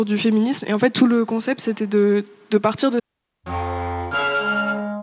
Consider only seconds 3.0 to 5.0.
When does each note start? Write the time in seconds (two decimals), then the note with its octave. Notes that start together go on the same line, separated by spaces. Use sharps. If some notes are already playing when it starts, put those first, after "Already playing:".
3.46 F2 F3
4.11 C#3 A#3 E5 F6
4.40 G#3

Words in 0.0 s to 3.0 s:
du féminisme. Et en fait, tout le concept, c'était de, de partir de